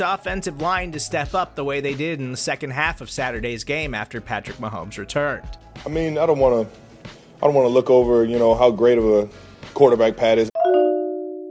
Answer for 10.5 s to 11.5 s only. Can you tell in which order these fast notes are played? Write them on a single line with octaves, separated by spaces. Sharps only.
E5 F5 F#4 D5 D#4